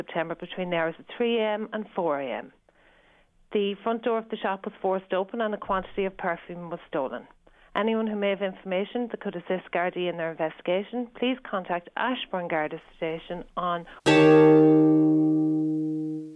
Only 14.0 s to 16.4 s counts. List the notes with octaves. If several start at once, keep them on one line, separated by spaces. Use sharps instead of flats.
D#3 G4 C#5 A5